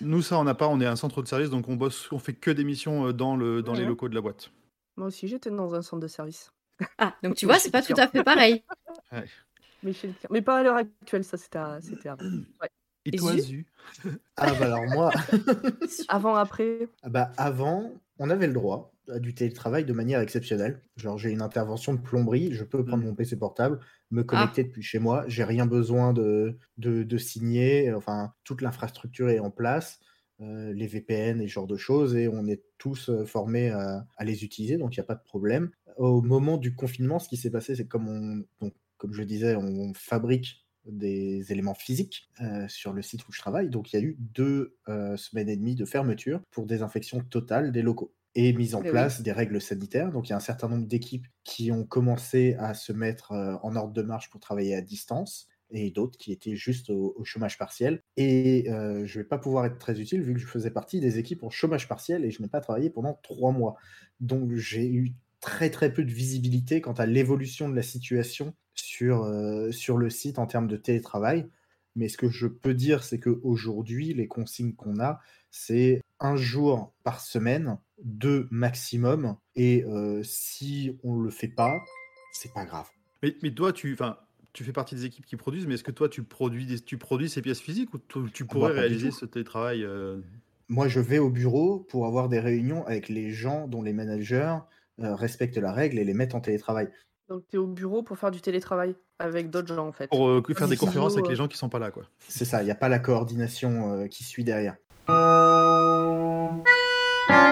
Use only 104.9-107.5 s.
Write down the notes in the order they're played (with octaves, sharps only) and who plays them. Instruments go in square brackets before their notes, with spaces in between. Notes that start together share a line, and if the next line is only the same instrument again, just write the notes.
[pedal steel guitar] E3 [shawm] D#6
[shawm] B4
[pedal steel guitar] C#4 D4 [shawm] F4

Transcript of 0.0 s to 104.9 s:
Nous ça on n'a pas, on est un centre de service donc on bosse, on fait que des missions euh, dans le dans les locaux de la boîte. Moi aussi j'étais dans un centre de service. Ah donc tu vois c'est pas tout à fait pareil. mais, mais, pas à l'heure actuelle ça c'était avant. Et, toi Zu Ah bah alors moi. avant après? Ah bah avant on avait le droit du télétravail de manière exceptionnelle. Genre, j'ai une intervention de plomberie, je peux prendre mm. mon PC portable, me connecter ah. depuis chez moi, j'ai rien besoin de, de, signer, enfin, toute l'infrastructure est en place, euh, les VPN et ce genre de choses, et on est tous euh, formés à, les utiliser, donc il n'y a pas de problème. Au moment du confinement, ce qui s'est passé, c'est comme on, donc, comme je disais, on fabrique des éléments physiques euh, sur le site où je travaille. Donc il y a eu deux semaines et demie de fermeture pour désinfection totale des locaux et mise en place des règles sanitaires. Donc il y a un certain nombre d'équipes qui ont commencé à se mettre euh, en ordre de marche pour travailler à distance et d'autres qui étaient juste au, chômage partiel. Et euh, je ne vais pas pouvoir être très utile vu que je faisais partie des équipes en chômage partiel et je n'ai pas travaillé pendant trois mois. Donc j'ai eu très très peu de visibilité quant à l'évolution de la situation sur, euh, sur le site en termes de télétravail. Mais ce que je peux dire, c'est qu'aujourd'hui, les consignes qu'on a, c'est un jour par semaine, deux maximum. Et euh, si on ne le fait pas, c'est pas grave. Mais, mais toi, tu, tu fais partie des équipes qui produisent, mais est-ce que toi, tu produis, des, tu produis ces pièces physiques ou tu, pourrais réaliser ce télétravail euh? Moi, je vais au bureau pour avoir des réunions avec les gens dont les managers euh, respectent la règle et les mettent en télétravail. Donc, tu es au bureau pour faire du télétravail avec d'autres gens, en fait. Pour euh, faire des conférences avec les gens qui sont pas là, quoi. C'est ça, il n'y a pas la coordination euh, qui suit derrière.